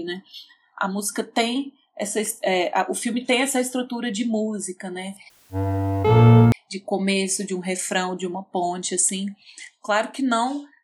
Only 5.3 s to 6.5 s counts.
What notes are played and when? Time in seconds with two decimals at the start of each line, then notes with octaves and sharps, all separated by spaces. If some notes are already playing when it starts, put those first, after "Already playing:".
5.52 G2
6.05 A#1 A#2 A#3 A4